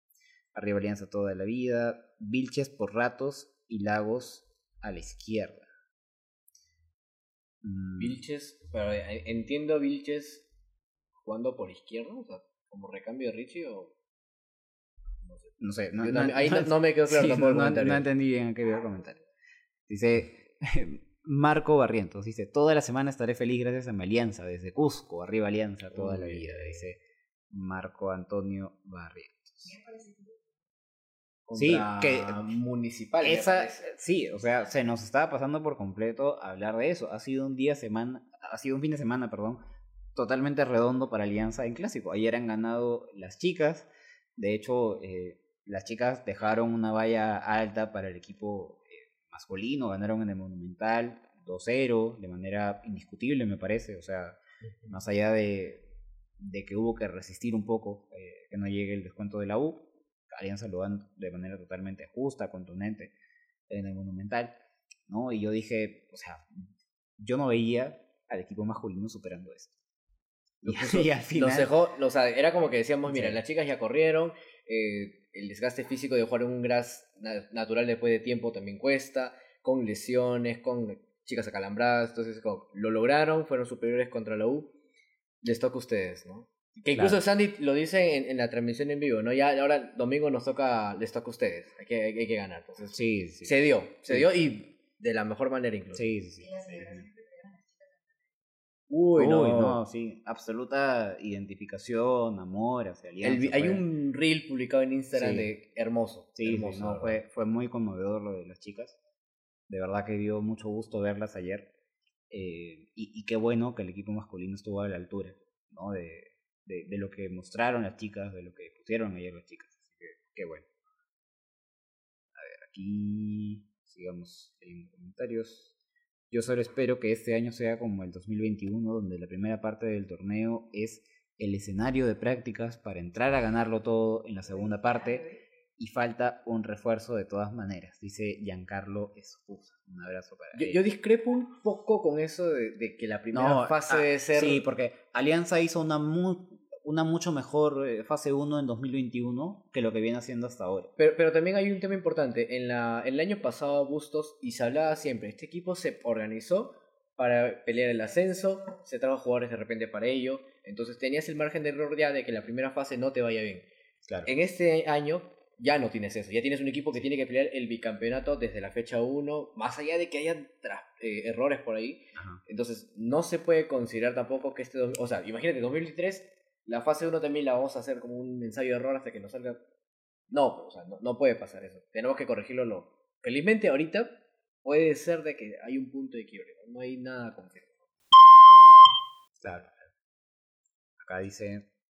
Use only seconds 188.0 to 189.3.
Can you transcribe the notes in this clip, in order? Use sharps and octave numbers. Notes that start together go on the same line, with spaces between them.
C6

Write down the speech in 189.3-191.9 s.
Claro. Acá dice.